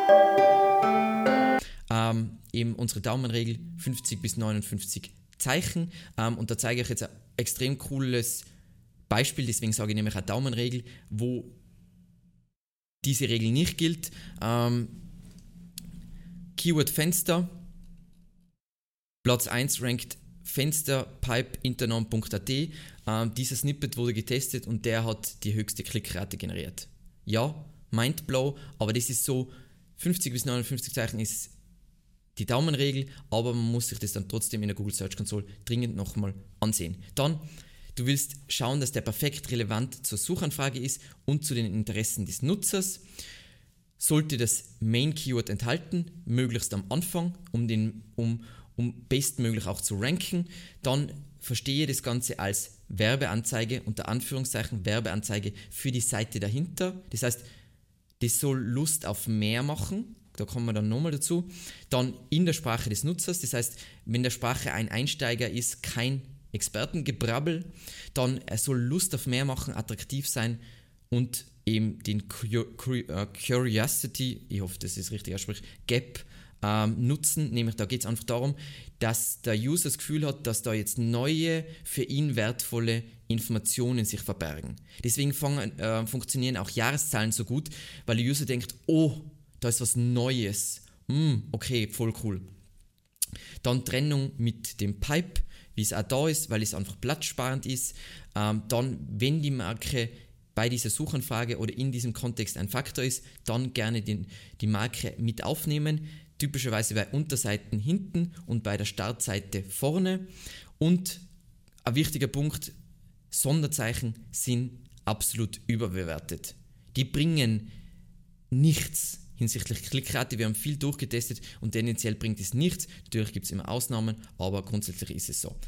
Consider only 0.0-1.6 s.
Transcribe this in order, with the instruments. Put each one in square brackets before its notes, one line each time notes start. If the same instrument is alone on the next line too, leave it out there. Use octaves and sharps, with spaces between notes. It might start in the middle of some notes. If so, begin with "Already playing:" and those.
Already playing: [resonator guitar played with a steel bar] E4 G4
[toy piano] D5
[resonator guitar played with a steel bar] G4
A3
[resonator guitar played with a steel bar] C4 [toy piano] C5